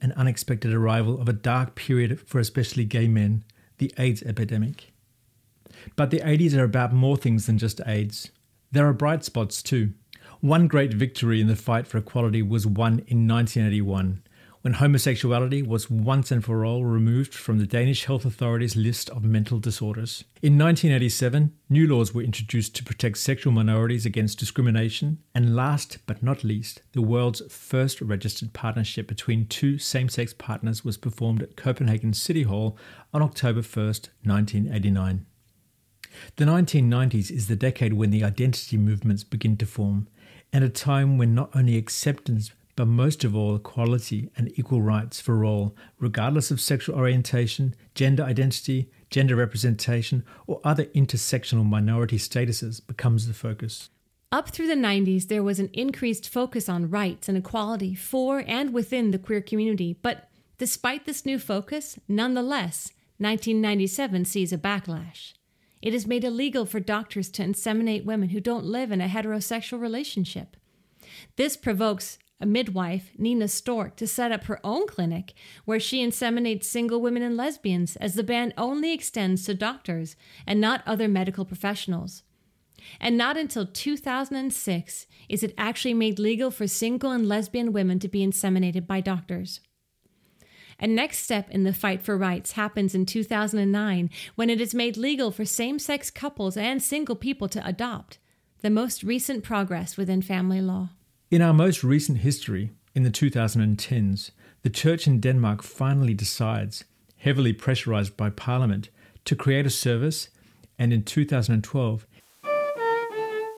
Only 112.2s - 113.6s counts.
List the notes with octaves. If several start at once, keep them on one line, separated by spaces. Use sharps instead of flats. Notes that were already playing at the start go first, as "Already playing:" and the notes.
D5
A#4
A4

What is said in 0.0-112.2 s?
and unexpected arrival of a dark period for especially gay men, the AIDS epidemic. But the 80s are about more things than just AIDS. There are bright spots too. One great victory in the fight for equality was won in 1981 when homosexuality was once and for all removed from the Danish Health Authority's list of mental disorders. In 1987, new laws were introduced to protect sexual minorities against discrimination, and last but not least, the world's first registered partnership between two same sex partners was performed at Copenhagen City Hall on October 1, 1989. The 1990s is the decade when the identity movements begin to form, and a time when not only acceptance but most of all, equality and equal rights for all, regardless of sexual orientation, gender identity, gender representation, or other intersectional minority statuses becomes the focus. Up through the 90s, there was an increased focus on rights and equality for and within the queer community. But despite this new focus, nonetheless, 1997 sees a backlash. It is made illegal for doctors to inseminate women who don't live in a heterosexual relationship. This provokes a midwife, Nina Stork, to set up her own clinic where she inseminates single women and lesbians, as the ban only extends to doctors and not other medical professionals. And not until 2006 is it actually made legal for single and lesbian women to be inseminated by doctors. A next step in the fight for rights happens in 2009 when it is made legal for same sex couples and single people to adopt, the most recent progress within family law. In our most recent history, in the 2010s, the church in Denmark finally decides, heavily pressurized by Parliament, to create a service, and in 2012,